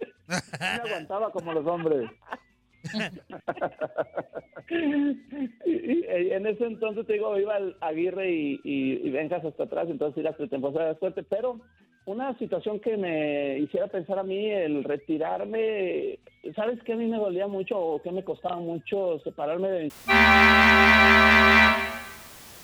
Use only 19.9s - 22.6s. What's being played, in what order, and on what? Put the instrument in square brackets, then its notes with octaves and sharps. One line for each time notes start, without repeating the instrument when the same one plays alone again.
[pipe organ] D#2 A3 G4 G5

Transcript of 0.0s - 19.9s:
me aguantaba como los hombres. y, en ese entonces te digo, iba al Aguirre y, y, vengas hasta atrás, entonces ir a de suerte, pero una situación que me hiciera pensar a mí el retirarme, ¿sabes qué a mí me dolía mucho o qué me costaba mucho separarme de mi